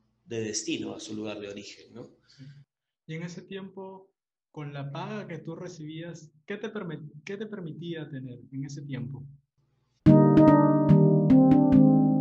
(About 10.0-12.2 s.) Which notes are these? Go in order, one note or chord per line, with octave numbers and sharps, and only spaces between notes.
D3 G3 A#3 D#4
D#4
D4
D#3 G3 A#3
C4
D4
D#3 G#3 C4